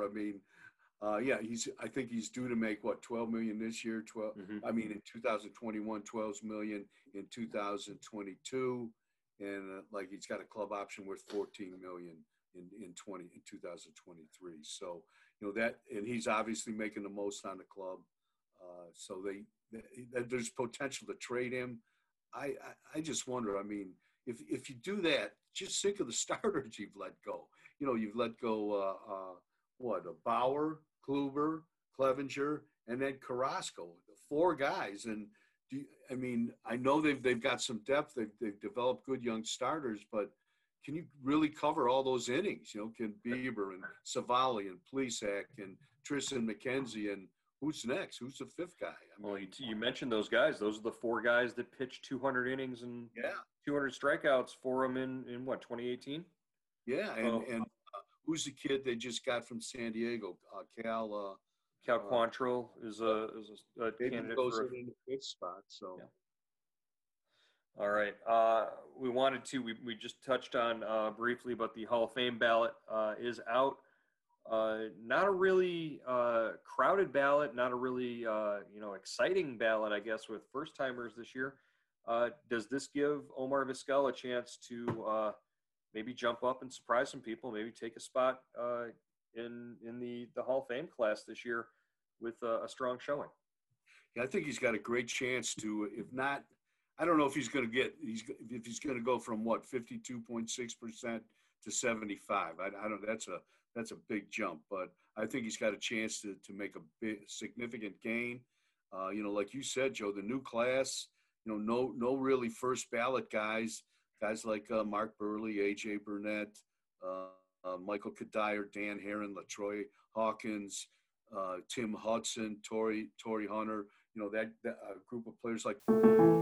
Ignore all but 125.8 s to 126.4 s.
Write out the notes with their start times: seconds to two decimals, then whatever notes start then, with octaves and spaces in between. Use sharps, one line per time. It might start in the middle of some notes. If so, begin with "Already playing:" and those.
125.88 A3
126.03 A3
126.19 E3